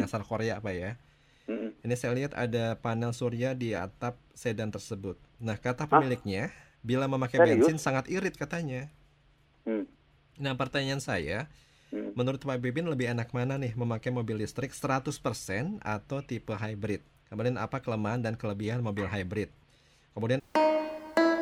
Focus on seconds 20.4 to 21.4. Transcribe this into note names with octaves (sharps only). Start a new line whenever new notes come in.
D#4
E4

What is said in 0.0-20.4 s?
asal Korea, Pak ya. Hmm. Ini saya lihat ada panel surya di atap sedan tersebut. Nah, kata pemiliknya, Hah? bila memakai Serius? bensin sangat irit katanya. Hmm. Nah, pertanyaan saya, Hmm. Menurut Pak Bibin lebih enak mana nih memakai mobil listrik 100% atau tipe hybrid? Kemudian apa kelemahan dan kelebihan mobil hybrid? Kemudian